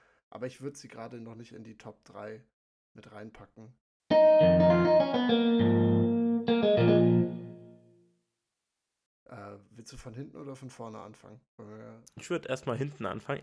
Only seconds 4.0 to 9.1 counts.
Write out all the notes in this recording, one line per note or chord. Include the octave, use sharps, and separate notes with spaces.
D#4
F2 D#3
D#4
F4
D#4
C#4
B3
A#3
G#2 F3
A#3
G#3
A#2 F3 A#3
G#3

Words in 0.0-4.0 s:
Aber ich würde sie gerade noch nicht in die Top 3 mit reinpacken.